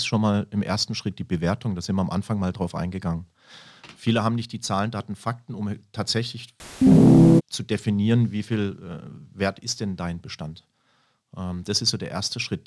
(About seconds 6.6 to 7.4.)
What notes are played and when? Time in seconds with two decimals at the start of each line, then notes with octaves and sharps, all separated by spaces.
6.81 C4
6.86 G3
6.91 E3
6.96 A3
7.01 C3